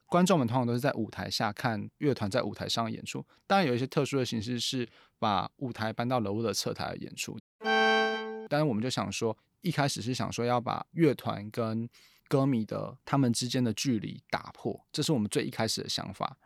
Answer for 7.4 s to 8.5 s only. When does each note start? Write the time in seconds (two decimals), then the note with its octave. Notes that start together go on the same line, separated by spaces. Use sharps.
7.63 A3 G5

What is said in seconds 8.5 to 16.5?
但是我们就想说，一开始是想说要把乐团跟歌迷的他们之间的距离打破，这是我们最一开始的想法。